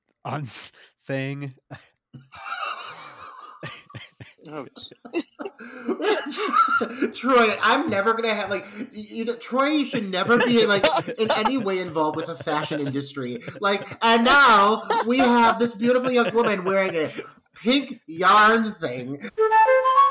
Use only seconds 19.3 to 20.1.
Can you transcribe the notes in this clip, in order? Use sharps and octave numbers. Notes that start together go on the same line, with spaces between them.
A4
A5
C5
C6
C#6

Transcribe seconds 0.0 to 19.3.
on thing. Oh, Troy, I'm never gonna have like you know, Troy. You should never be like in any way involved with the fashion industry. Like, and now we have this beautiful young woman wearing a pink yarn thing.